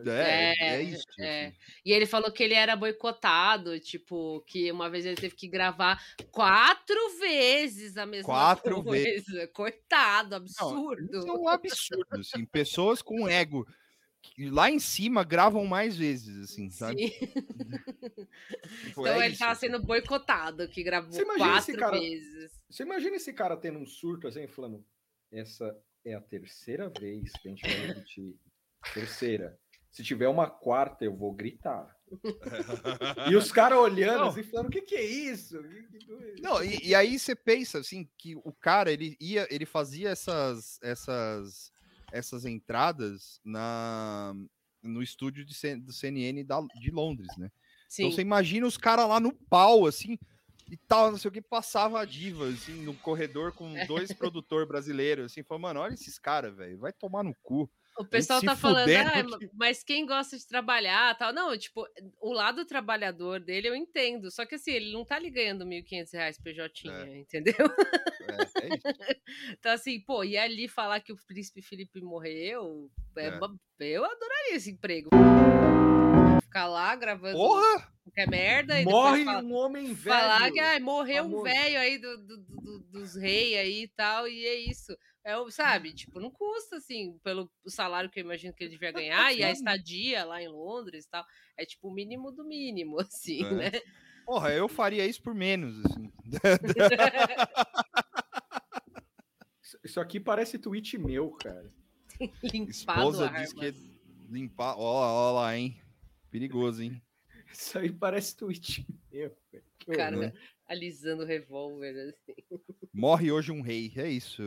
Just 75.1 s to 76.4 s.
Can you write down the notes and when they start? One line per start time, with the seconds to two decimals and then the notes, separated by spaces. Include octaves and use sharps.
75.12 B1 B2 G3 B3
75.37 C4
75.63 D#4
76.14 E2 B2 F#3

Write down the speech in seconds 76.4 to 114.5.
Ficar lá gravando Porra! qualquer merda Morre fala- um homem falar velho. que ai, morreu um famoso. velho aí do- do- do- dos reis aí e tal, e é isso. É, sabe, tipo, não custa, assim, pelo salário que eu imagino que ele devia ganhar, e a estadia lá em Londres e tal, é tipo o mínimo do mínimo, assim, É. né? Porra, eu faria isso por menos, assim. Isso- aqui parece tweet meu, cara. Limpado Esposa a diz que é limpar. Ó, lá, ó lá, hein? Perigoso, hein? Isso aí parece tweet meu, velho. Cara horror. Alisando o revólver, assim. Morre hoje um rei. É isso.